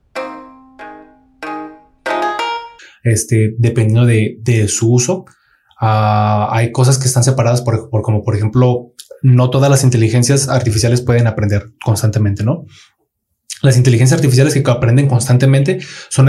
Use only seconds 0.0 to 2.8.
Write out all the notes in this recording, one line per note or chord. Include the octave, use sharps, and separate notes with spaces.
D#3 A#3 C4
D#3 G#3
D#3 G#3
C3 F3 G#3 D#4
G#4
A#4